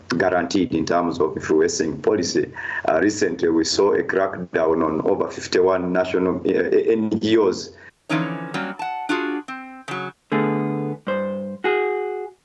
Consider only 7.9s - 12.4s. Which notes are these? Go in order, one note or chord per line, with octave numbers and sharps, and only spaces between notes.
D3 E3 F3 C#4 D#4 C#5
F#3 G3 A#3 C#4
F#5 A5
D4 F4 F#4 G#4
C4
C#3 F#3
D3 A3 B3 G#4
G2 C5
F#4 G#4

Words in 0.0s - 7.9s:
guaranteed in terms of influencing policy. Uh, recently, we saw a crackdown on over 51 national uh, NGOs